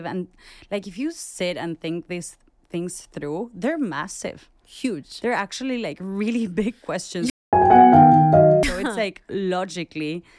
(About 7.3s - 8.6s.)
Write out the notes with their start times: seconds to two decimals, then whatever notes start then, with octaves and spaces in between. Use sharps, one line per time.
7.53 F#3 G#5
7.62 G5
7.70 B3 F#5 G#5
7.92 D#3 F5 G5
8.12 D#3
8.33 F#3 D#5 F5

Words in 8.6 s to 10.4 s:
So it's like logically,